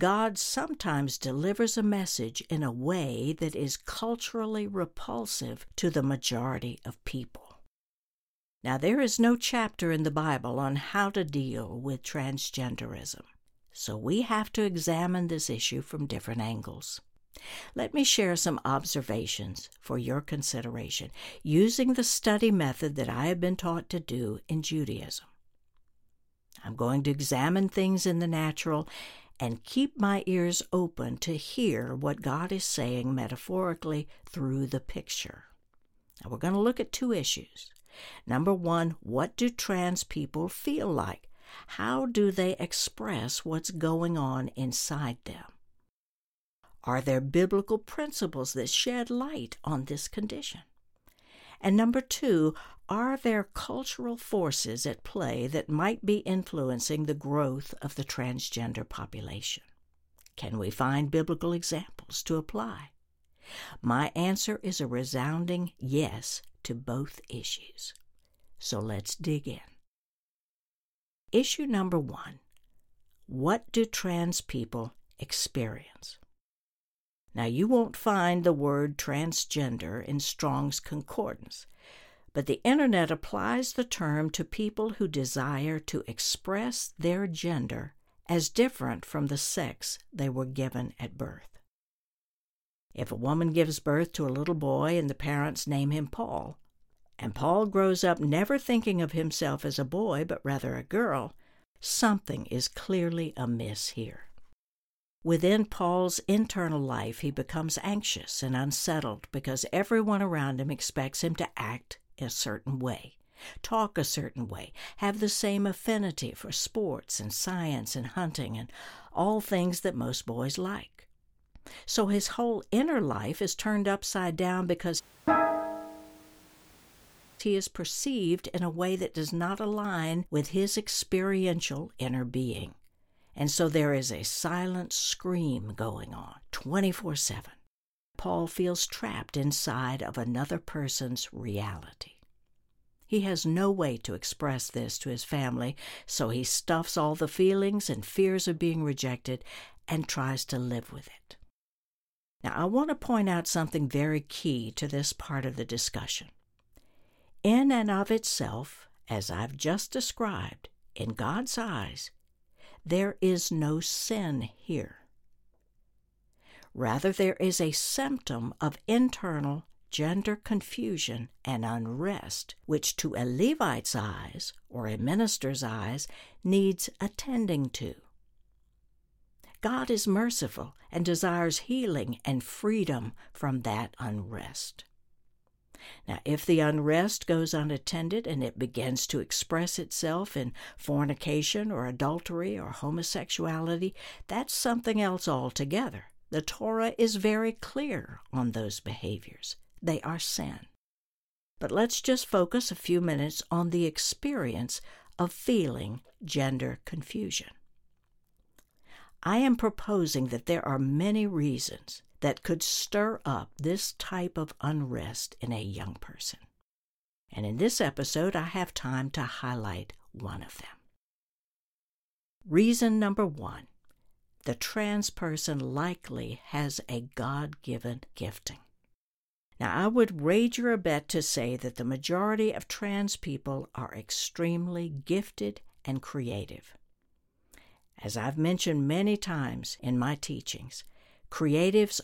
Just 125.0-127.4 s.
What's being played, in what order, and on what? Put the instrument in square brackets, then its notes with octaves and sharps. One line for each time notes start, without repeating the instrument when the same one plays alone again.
[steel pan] D#4 E5 G#5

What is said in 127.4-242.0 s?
he is perceived in a way that does not align with his experiential inner being. And so there is a silent scream going on 24 7. Paul feels trapped inside of another person's reality. He has no way to express this to his family, so he stuffs all the feelings and fears of being rejected and tries to live with it. Now, I want to point out something very key to this part of the discussion. In and of itself, as I've just described, in God's eyes, there is no sin here. Rather, there is a symptom of internal gender confusion and unrest, which to a Levite's eyes or a minister's eyes needs attending to. God is merciful and desires healing and freedom from that unrest. Now, if the unrest goes unattended and it begins to express itself in fornication or adultery or homosexuality, that's something else altogether. The Torah is very clear on those behaviors. They are sin. But let's just focus a few minutes on the experience of feeling gender confusion. I am proposing that there are many reasons that could stir up this type of unrest in a young person. And in this episode, I have time to highlight one of them. Reason number one the trans person likely has a God given gifting. Now, I would wager a bet to say that the majority of trans people are extremely gifted and creative. As I've mentioned many times in my teachings, creatives